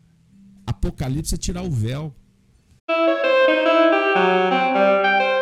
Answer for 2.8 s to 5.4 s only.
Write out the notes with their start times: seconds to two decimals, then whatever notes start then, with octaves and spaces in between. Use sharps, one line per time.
2.89 E4
3.08 C#5
3.24 C5
3.48 D#4
3.66 E4
3.92 G4
4.15 F#3
4.51 C4
4.75 G3
5.04 G5
5.20 C5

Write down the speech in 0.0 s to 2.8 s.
Apocalipse é tirar o véu.